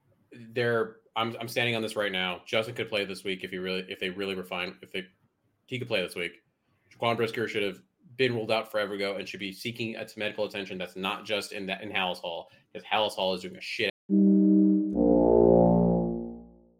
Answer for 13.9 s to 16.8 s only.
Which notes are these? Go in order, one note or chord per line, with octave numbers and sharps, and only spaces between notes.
G3 D#4
A#1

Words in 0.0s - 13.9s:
They're I'm I'm standing on this right now. Justin could play this week if he really if they really were fine. If they he could play this week. Jaquan Brisker should have been ruled out forever ago and should be seeking its medical attention. That's not just in that in Halas Hall because Halas Hall is doing a shit